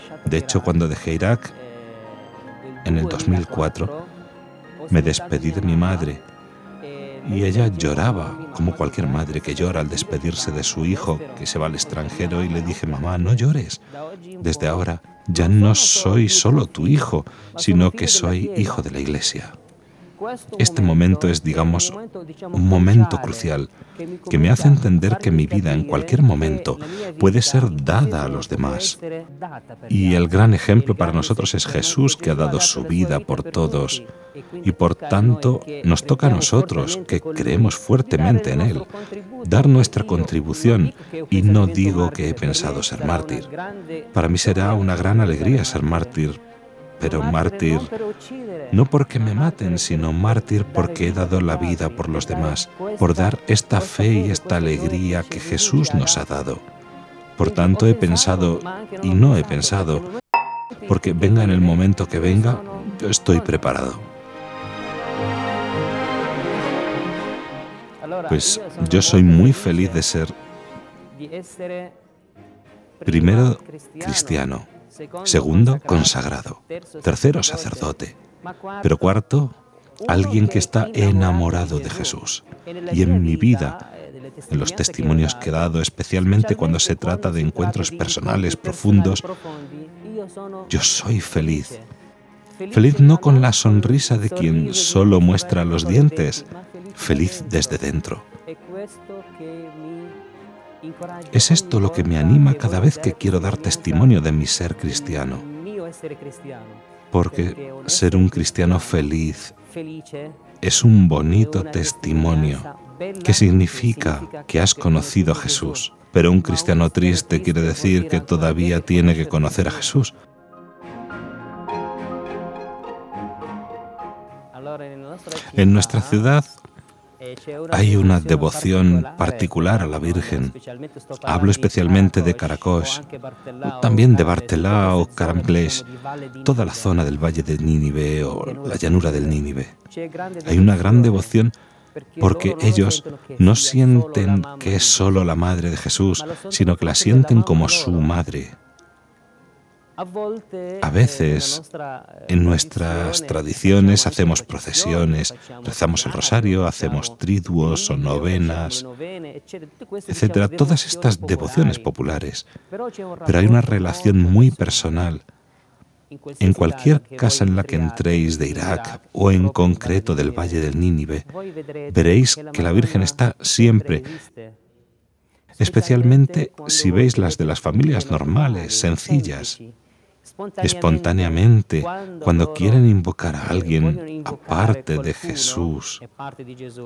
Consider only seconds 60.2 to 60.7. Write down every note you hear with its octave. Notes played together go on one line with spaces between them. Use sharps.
A#5